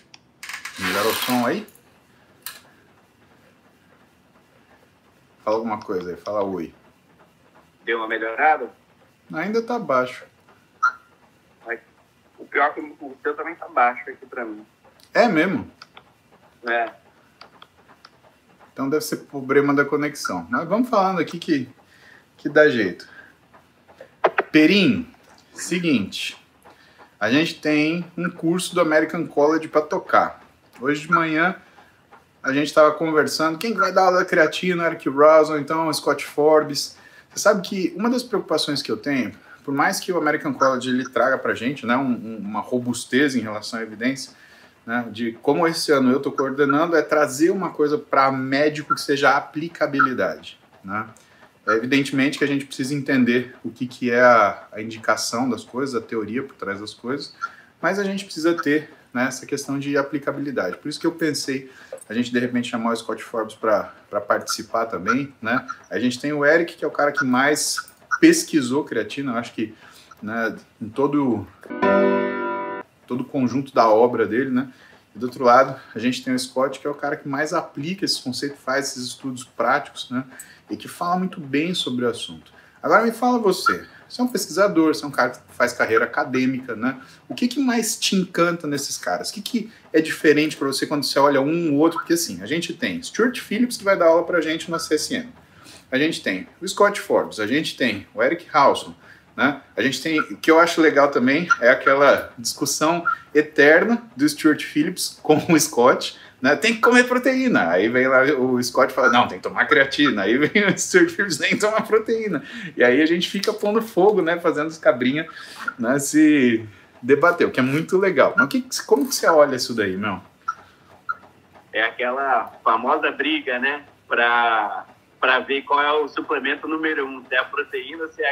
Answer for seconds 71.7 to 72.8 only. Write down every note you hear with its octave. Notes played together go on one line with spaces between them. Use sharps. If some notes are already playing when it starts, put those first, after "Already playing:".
Already playing: B3 D4
G3 B3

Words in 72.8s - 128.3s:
todo o conjunto da obra dele, né? E do outro lado, a gente tem o Scott, que é o cara que mais aplica esse conceito, faz esses estudos práticos, né? E que fala muito bem sobre o assunto. Agora me fala você, você é um pesquisador, você é um cara que faz carreira acadêmica, né? O que, que mais te encanta nesses caras? O que, que é diferente para você quando você olha um ou outro? Porque assim, a gente tem Stuart Phillips que vai dar aula para a gente na CSN. A gente tem o Scott Forbes, a gente tem o Eric Halson, né? A gente tem, o que eu acho legal também é aquela discussão eterna do Stuart Phillips com o Scott, né? Tem que comer proteína. Aí vem lá o Scott fala, não, tem que tomar creatina. Aí vem o Stuart Phillips, nem tomar proteína. E aí a gente fica pondo fogo, né? Fazendo os cabrinhas, né? Se debater, o que é muito legal. Mas que, como que você olha isso daí, meu? é aquela famosa briga, né? Para para ver qual é o suplemento número um, se é a proteína ou se é